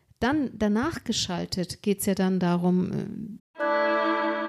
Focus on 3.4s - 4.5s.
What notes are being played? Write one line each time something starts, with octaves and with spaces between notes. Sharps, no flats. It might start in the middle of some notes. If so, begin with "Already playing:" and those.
A3 D4 E4 D5 F#6 G#6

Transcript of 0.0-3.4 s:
dann danach geschaltet, geht es ja dann darum, äh,